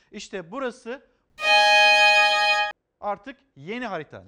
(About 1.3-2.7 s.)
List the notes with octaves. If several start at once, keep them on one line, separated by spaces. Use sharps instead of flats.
D#5 G#5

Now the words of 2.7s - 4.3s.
artık yeni harita.